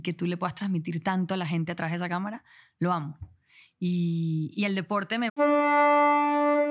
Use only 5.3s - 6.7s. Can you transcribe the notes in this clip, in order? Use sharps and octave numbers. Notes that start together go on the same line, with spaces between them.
D4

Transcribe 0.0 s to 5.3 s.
que tú le puedas transmitir tanto a la gente a través de esa cámara. Lo amo. Y, el deporte me